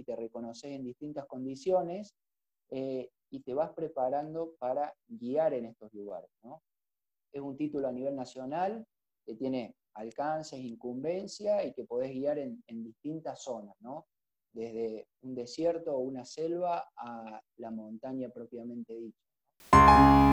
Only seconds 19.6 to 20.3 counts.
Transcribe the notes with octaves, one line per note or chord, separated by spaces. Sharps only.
C#2 C6
G#5
C#3